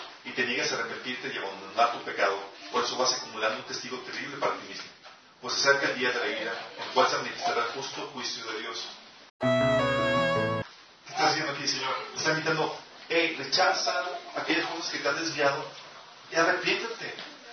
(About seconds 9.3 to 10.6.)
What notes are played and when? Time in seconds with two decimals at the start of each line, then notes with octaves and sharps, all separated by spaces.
9.42 B2 E5
9.60 C#2
9.80 B3 C#5
9.99 E4
10.16 E3
10.36 A2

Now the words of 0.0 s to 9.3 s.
y te niegas a arrepentirte y abandonar tu pecado. Por eso vas acumulando un testigo terrible para ti mismo. Pues se acerca el día de la ira, el cual se manifestará el justo juicio de Dios.